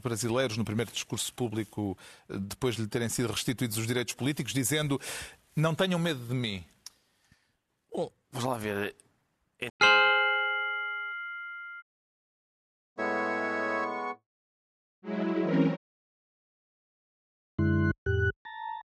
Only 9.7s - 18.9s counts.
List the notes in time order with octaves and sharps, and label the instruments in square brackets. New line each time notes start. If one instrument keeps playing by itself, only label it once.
[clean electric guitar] G#4 C5 [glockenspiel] F6 C7 F#7
[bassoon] A2 [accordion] G#3 B3 C#6 [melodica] C#5 E5
[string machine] F#3 G#3 E4
E3 C4 C#4 A#4
[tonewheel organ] F#2 D3 G#3 E4 C6 F#6
F2 A2 G4 F#6
A5 A#5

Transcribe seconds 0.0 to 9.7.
brasileiros no primeiro discurso público, depois de lhe terem sido restituídos os direitos políticos, dizendo não tenham medo de mim? Bom, vamos lá ver. Em